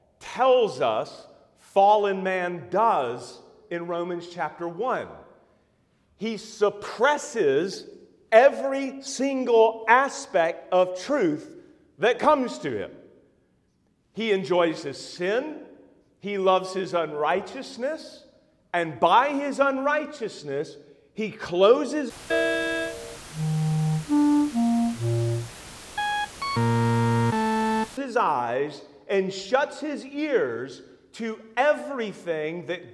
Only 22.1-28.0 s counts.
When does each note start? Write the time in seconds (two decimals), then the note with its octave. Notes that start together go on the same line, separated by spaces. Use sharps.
22.30 E4 A#4 D5 E5
23.33 D#3
24.10 D4
24.53 A#3
24.95 A#2
25.98 G#5
26.42 C#6
26.56 A#2
27.32 A3